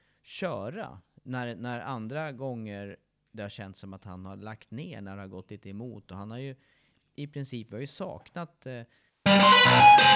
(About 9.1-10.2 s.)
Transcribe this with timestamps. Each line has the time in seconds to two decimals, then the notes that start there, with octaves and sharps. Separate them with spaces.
9.26 G3
9.40 G3 C6
9.52 B4 B5
9.65 B1
9.80 G#5
9.99 C5 G#5